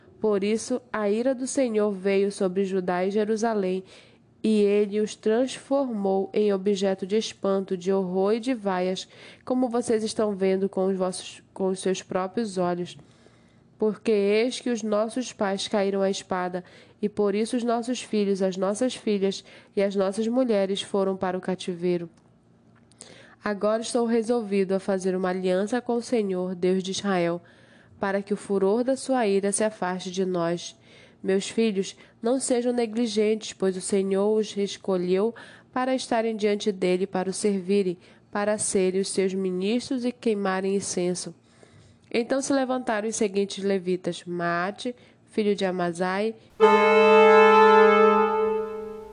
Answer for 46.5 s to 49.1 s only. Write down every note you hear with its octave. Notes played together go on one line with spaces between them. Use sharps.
G#3 A4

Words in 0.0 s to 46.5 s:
Por isso a ira do Senhor veio sobre Judá e Jerusalém, e ele os transformou em objeto de espanto, de horror e de vaias, como vocês estão vendo com os, vossos, com os seus próprios olhos porque eis que os nossos pais caíram à espada, e por isso os nossos filhos, as nossas filhas e as nossas mulheres foram para o cativeiro. Agora estou resolvido a fazer uma aliança com o Senhor, Deus de Israel, para que o furor da sua ira se afaste de nós. Meus filhos, não sejam negligentes, pois o Senhor os escolheu para estarem diante dele, para o servirem, para serem os seus ministros e queimarem incenso. Então se levantaram os seguintes levitas: Mate, filho de Amazai,